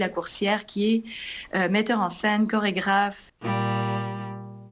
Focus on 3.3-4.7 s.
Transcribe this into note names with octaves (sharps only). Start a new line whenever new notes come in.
A#2 G3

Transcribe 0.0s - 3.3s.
Lacourcière, qui est euh, metteur en scène, chorégraphe,